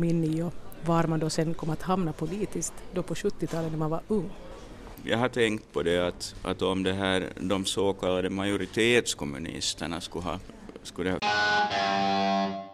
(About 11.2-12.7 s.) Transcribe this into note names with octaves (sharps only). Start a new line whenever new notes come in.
G#3 F#5
G2